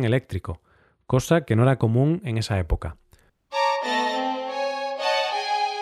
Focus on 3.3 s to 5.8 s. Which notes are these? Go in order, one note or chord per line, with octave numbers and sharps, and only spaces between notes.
C#5 A5 A#5 D6
A3 B3 D#5 A5 A6 A#6
C4
C#5 G#5
C#5 D#5 F#5 A5
G#4 G5 G#5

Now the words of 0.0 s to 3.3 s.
eléctrico, cosa que no era común en esa época.